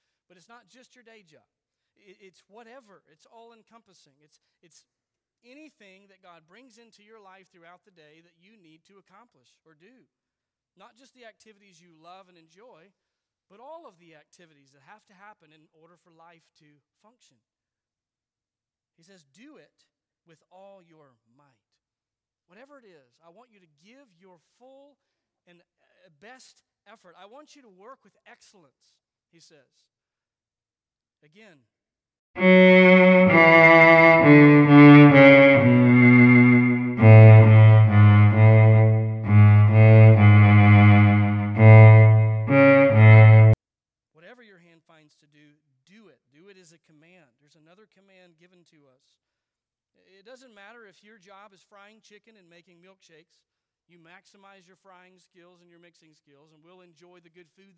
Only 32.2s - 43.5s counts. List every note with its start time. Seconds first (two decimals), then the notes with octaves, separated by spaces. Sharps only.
32.37 F#3
33.29 E3
34.21 D3
34.67 D3
35.13 C#3
35.59 B2
36.96 A2
37.42 A2
37.88 G#2
38.34 A2
39.25 G#2
39.72 A2
40.18 G#2
41.55 A2
42.47 C#3
42.93 A2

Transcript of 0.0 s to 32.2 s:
but it's not just your day job. It's whatever, it's all encompassing. It's, it's anything that God brings into your life throughout the day that you need to accomplish or do. Not just the activities you love and enjoy, but all of the activities that have to happen in order for life to function. He says, Do it with all your might. Whatever it is, I want you to give your full and uh, best effort. I want you to work with excellence, he says. Again,